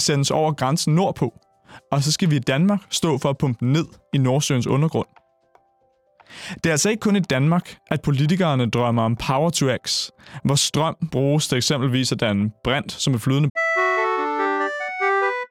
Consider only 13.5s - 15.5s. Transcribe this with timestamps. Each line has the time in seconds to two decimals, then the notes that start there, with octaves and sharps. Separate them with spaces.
13.56 E5
13.76 F#4
13.97 A4
14.18 D4
14.39 G4
14.59 D5
14.80 F#5
15.01 G4
15.22 B4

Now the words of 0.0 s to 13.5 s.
sendes over grænsen nordpå, og så skal vi i Danmark stå for at pumpe den ned i Nordsøens undergrund. Det er altså ikke kun i Danmark, at politikerne drømmer om Power to X, hvor strøm bruges til eksempelvis at danne brint som et flydende